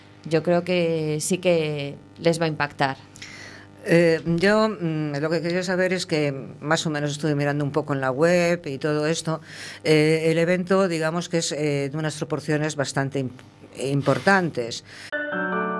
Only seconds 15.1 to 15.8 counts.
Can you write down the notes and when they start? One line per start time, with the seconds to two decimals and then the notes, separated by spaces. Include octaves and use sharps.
15.12 D4 F#6 A6
15.32 F#3 E6 G6
15.52 A3 D6 F#6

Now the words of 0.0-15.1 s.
yo creo que sí que les va a impactar. Eh, yo mm, lo que quería saber es que más o menos estuve mirando un poco en la web y todo esto. Eh, el evento, digamos que es eh, de unas proporciones bastante importantes.